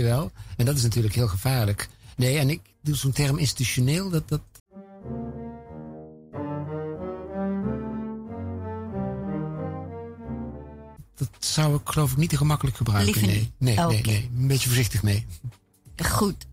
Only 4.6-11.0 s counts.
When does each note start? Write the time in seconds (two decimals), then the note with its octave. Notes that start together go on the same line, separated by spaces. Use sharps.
4.71 G3
5.03 D2 C3 A#3
5.37 A#3
5.68 D#2
6.33 F#2 D3
6.65 D#3
6.97 D#2 F#3
7.29 G3
7.63 D2 C3 A3
8.27 F#2 A#3
8.60 A3
8.92 D2 C3 G3
9.24 D#3
9.56 F#2 C4
9.88 A#3
10.21 D2 C3 A#3
10.53 A3